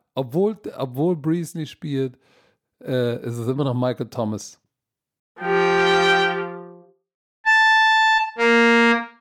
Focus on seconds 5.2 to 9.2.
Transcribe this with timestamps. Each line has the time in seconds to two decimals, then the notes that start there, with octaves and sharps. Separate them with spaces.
5.41 F3 G4 G5
7.46 A5
8.38 A#3